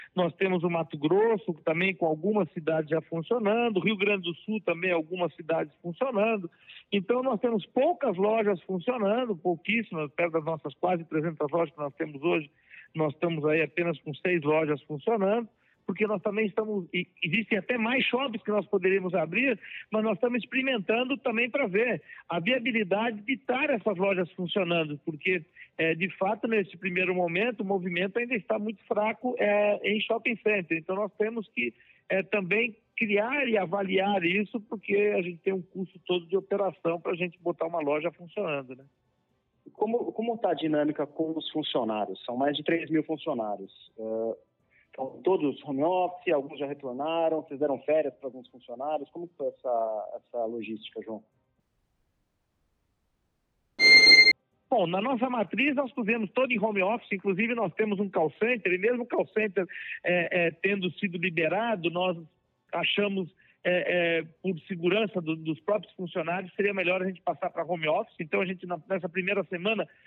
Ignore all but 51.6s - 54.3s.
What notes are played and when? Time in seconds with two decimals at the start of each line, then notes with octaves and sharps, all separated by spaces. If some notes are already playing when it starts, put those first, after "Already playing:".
53.81 C7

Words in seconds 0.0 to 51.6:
nós temos o Mato Grosso também com algumas cidades já funcionando, Rio Grande do Sul também algumas cidades funcionando. Então nós temos poucas lojas funcionando, pouquíssimas, perto das nossas quase 300 lojas que nós temos hoje, nós estamos aí apenas com seis lojas funcionando porque nós também estamos. Existem até mais shoppings que nós poderíamos abrir, mas nós estamos experimentando também para ver a viabilidade de estar essas lojas funcionando, porque, é, de fato, nesse primeiro momento, o movimento ainda está muito fraco é, em shopping center. Então, nós temos que é, também criar e avaliar isso, porque a gente tem um custo todo de operação para a gente botar uma loja funcionando, né? Como está a dinâmica com os funcionários? São mais de 3 mil funcionários. Uh, então, todos home office, alguns já retornaram, fizeram férias para alguns funcionários. Como foi essa, essa logística, João?